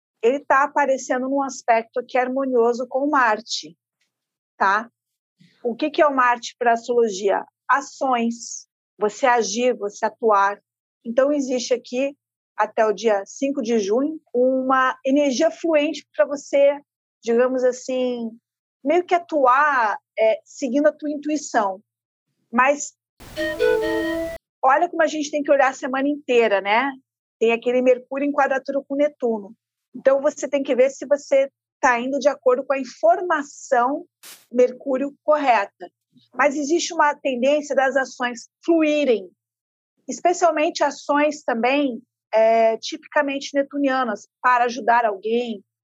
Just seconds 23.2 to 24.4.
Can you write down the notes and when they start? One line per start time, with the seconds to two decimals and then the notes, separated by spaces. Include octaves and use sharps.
23.36 E4 D#5
23.59 A4 B4
23.81 E4 D#5
24.03 E5